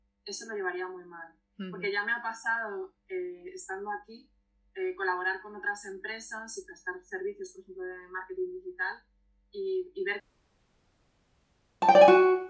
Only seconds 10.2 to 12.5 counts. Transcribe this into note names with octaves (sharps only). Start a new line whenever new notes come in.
A5
G5
D5
G#5
F#4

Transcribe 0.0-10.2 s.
eso lo llevaría muy mal. Porque ya me ha pasado, eh, estando aquí, eh, colaborar con otras empresas y prestar servicios, por ejemplo, de marketing digital, y, y, ver